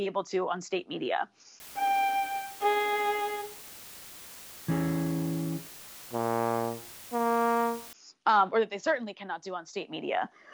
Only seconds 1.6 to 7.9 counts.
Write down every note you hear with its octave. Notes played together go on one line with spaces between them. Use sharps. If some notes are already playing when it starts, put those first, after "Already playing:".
G5
G#4
E3 C#4 G#4
A#2
A#3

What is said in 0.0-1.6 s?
be able to on state media,